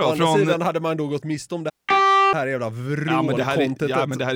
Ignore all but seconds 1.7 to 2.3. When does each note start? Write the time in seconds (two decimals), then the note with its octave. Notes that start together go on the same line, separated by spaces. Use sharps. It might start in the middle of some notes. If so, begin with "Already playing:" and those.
1.90 G4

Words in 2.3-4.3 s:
här jävla ja, vrålcontentet. ja, men det här